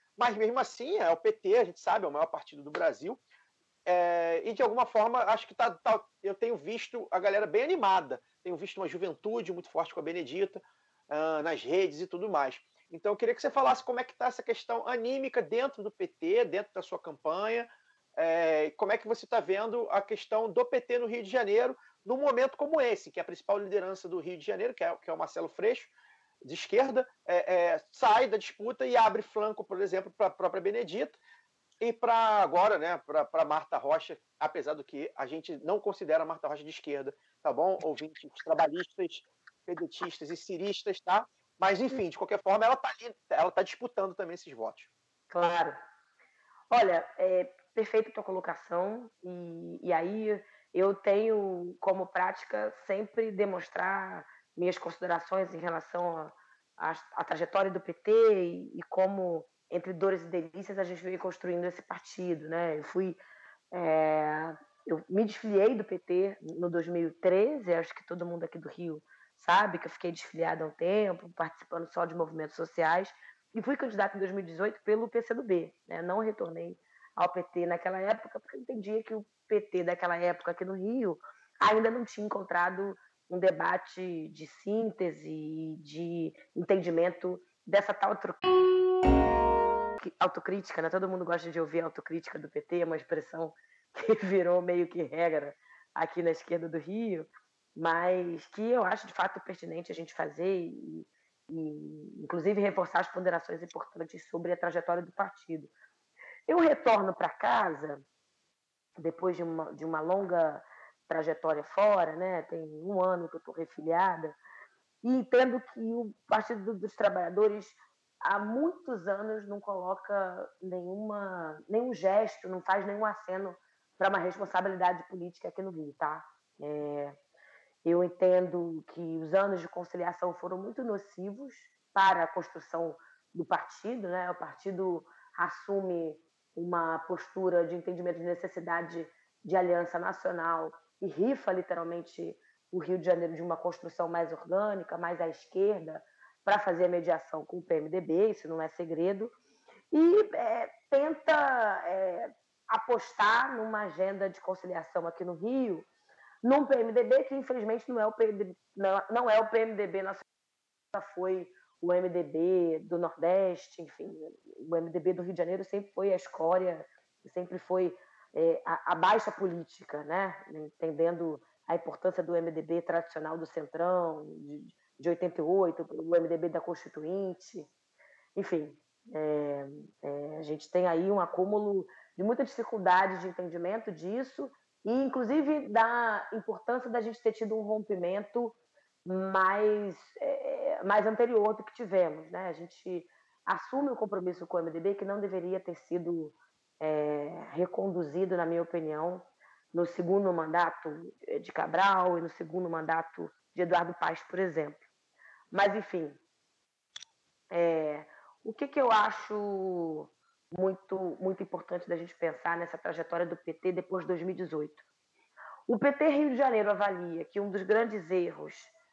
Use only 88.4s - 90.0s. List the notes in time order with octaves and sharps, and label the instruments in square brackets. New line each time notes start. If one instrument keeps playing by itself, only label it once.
[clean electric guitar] F#4
[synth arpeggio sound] B1 C#4 F#5 [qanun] G#3 A#3 [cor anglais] A#4